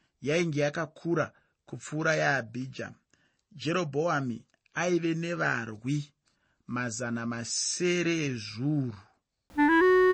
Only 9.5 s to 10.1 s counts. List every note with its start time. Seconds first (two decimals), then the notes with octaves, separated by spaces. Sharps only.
9.57 D4
9.69 E4
9.81 F#4